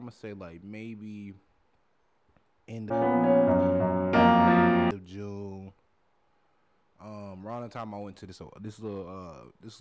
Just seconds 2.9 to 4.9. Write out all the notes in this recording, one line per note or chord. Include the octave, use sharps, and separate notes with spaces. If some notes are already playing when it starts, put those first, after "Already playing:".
Already playing: A#2 C#4
B3
F3
C#4
F#2
F#2
F2 A#3
F3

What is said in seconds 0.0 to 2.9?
gonna say like maybe end